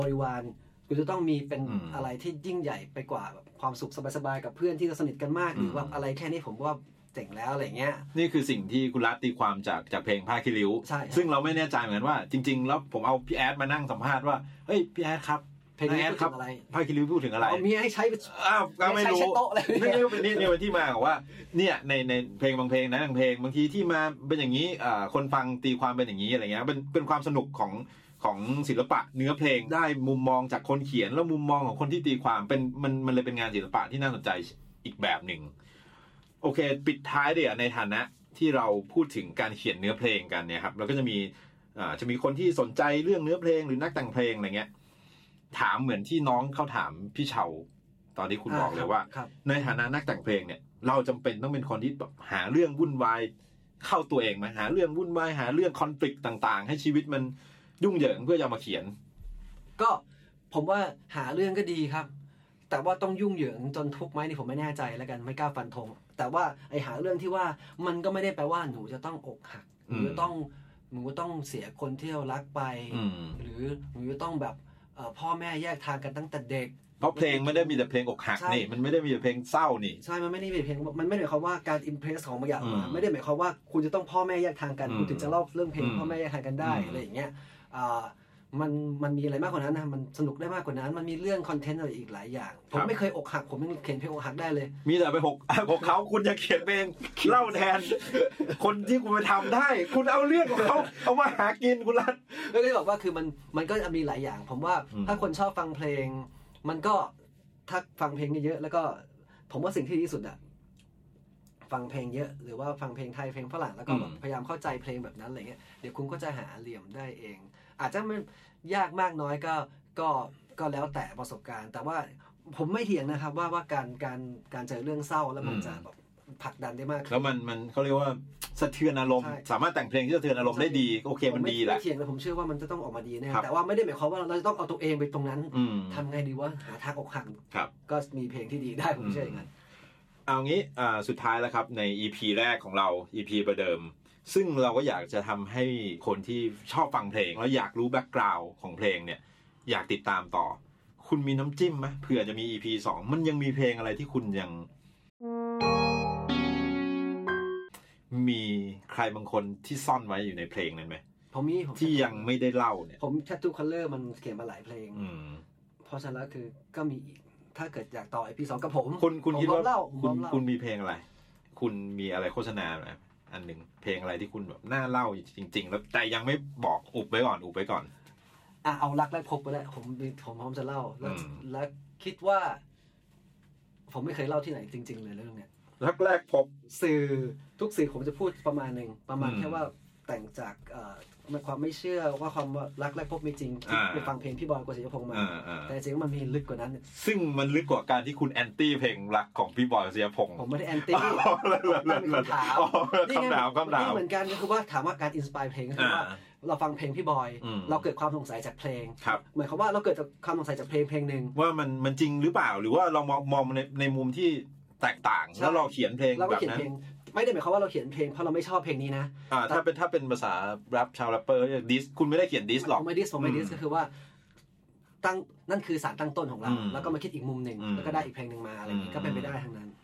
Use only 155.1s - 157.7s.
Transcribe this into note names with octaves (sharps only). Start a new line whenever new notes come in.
A#3
D#1 A#4 G#5 C#6
F#3 B3 C#4
F#4 C6 G6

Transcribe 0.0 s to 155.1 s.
บริวารกูจะต้องมีเป็นอะไรที่ยิ่งใหญ่ไปกว่าแบบความสุขสบายๆกับเพื่อนที่สนิทกันมากหรือว่าอะไรแค่นี้ผมว่าเจ๋งแล้วอะไรเงี้ย นี่คือสิ่งที่คุณรัตตีความจากจากเพลงผ้าคิริ้ว ใช่ครับซึ่งเราไม่แน่ใจเหมือนกันว่าจริง ๆ แล้วผมเอาพี่แอดมานั่งสัมภาษณ์ว่า เฮ้ยพี่แอดครับเพลงนี้แอดพูดครัถึงอะไรผ้าคิริ้วพูดถึงอะไรเอาเมียให้ใช้ไปอ้าวก็ไม่ไม่รู้ใช่โต๊ะอะไรเนี่ยนี่นี่เป็นนี่นี่เป็นที่มาของว่าเนี่ยในในเพลงบางเพลงนะบางเพลงบางทีที่มาเป็นอย่างนี้อ่าคนฟังตีความเป็นอย่างนี้อะไรเงี้ยเป็นเป็นความสนุกของของศิลปะเนื้อเพลงได้มุมมองจากคนเขียนแล้วมุมมองของคนที่ตีความเป็นมันมันเลยเป็นงานศิลปะที่น่าสนใจอีกแบบหนึ่งโอเค ปิดท้ายเดี๋ยวในฐานะที่เราพูดถึงการเขียนเนื้อเพลงกันเนี่ยครับเราก็จะมีอ่าจะมีคนที่สนใจเรื่องเนื้อเพลงหรือนักแต่งเพลงอะไรเงี้ยถามเหมือนที่น้องเขาถามพี่เชาตอนที่คุณบอกเลยว่าครับในฐานะนักแต่งเพลงเนี่ย เราจำเป็นต้องเป็นคนที่แบบหาเรื่องวุ่นวาย เข้าตัวเองไหมหาเรื่องวุ่นวายหาเรื่องคอน FLICT ต่าง ๆ ให้ชีวิตมัน ยุ่งเหยิงเพื่อจะเอามาเขียนก็ผมว่าหาเรื่องก็ดีครับแต่ว่าต้องยุ่งเหยิงจนทุกข์ไหมนี่ผมไม่แน่ใจแล้วกันไม่กล้าฟันธงแต่ว่าไอหาเรื่องที่ว่ามันก็ไม่ได้แปลว่าหนูจะต้องอกหักหนูจะต้องหนูต้องเสียคนที่เรารักไปอืมหรือหนูจะต้องแบบเอ่อพ่อแม่แยกทางกันตั้งแต่เด็กเพราะเพลงไม่ได้มีแต่เพลงอกหักใช่นี่มันไม่ได้มีแต่เพลงเศร้านี่ใช่ มันไม่ได้เป็นเพลงมันไม่ได้หมายความว่าการอิมเพรสของบางอย่างออกมาอืมไม่ได้หมายความว่าคุณจะต้องพ่อแม่แยกทางกันอืมคุณถึงจะเล่าเรื่องเพลงอืมพ่อแม่แยกทางกันได้อืมอะไรอย่างเงี้ยอ่ามันมันมีอะไรมากกว่านั้นนะมันสนุกได้มากกว่านั้น มันมีเรื่องคอนเทนต์อะไรอีกหลายอย่าง ผมไม่เคยอกหัก ผมยังเขียนเพลงอกหักได้เลย มีแต่ไปหกหกเขาคุณจะเขียนเพลงเล่าแทนคนที่คุณไปทำได้ คุณเอาเรื่องของเขาเอามาหากินคุณรัตแล้วก็เลยบอกว่าคือมันมันก็มีหลายอย่าง ผมว่าอืมถ้าคนชอบฟังเพลงมันก็ถ้าฟังเพลงเยอะๆแล้วก็ผมว่าสิ่งที่ดีที่สุดอะฟังเพลงเยอะหรือว่าฟังเพลงไทยเพลงฝรั่งแล้วก็แบบพยายามเข้าใจเพลงแบบนั้นอะไรเงี้ยเดี๋ยวคุณก็จะหาเหลี่ยมได้เองอาจจะไม่ยากมากน้อยก็ก็ก็แล้วแต่ประสบการณ์ แต่ว่าผมไม่เถียงนะครับว่าว่าการการการเจอเรื่องเศร้าแล้วมันจะแบบผลักดันได้มากขึ้นแล้วมันมันเขาเรียกว่าสะเทือนอารมณ์ใช่สามารถแต่งเพลงที่สะเทือนอารมณ์ได้ดีโอเคมันดีแหละไเถียงเลยผมเชื่อว่ามันจะต้องออกมาดีแน่ครับแต่ว่าไม่ได้หมายความว่าเราจะต้องเอาตัวเองไปตรงนั้นอืมทำไงดีว่าหาทางอกหักครับก็มีเพลงที่ดีได้ผมเชื่ออย่างนั้น เอางี้อ่าสุดท้ายแล้วครับใน EP แรกของเรา EP ประเดิม ซึ่งเราก็อยากจะทำให้คนที่ชอบฟังเพลง แล้วอยากรู้แบ็กกราวน์ของเพลงเนี่ยอยากติดตามต่อ คุณมีน้ำจิ้มไหมเผื่อจะมี EP สองมันยังมีเพลงอะไรที่คุณยัง